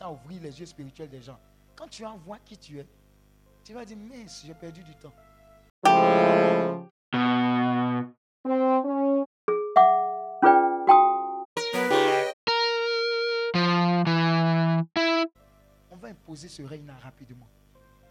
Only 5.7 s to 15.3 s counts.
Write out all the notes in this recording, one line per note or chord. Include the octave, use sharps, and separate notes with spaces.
C#3 F3 G#3 A3 E4 G4
B2
C4
C#4
G#4
E5 F#5 D6
C#4 F4 G#4 B4 D5 G5
F#4 G5 A5 D#6
A#4
F#3 B3 B4
C#3 D#4 F4 G4
D#5 G5
A#4
F3
E3
E4